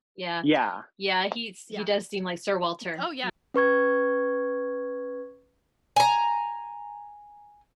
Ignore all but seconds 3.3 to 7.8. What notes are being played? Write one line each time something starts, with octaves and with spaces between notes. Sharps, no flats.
C#4 B4 C#6 G#6
G#5 A#5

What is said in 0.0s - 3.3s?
yeah, yeah yeah, he's Yeah. he does seem like Sir Walter. Oh, yeah.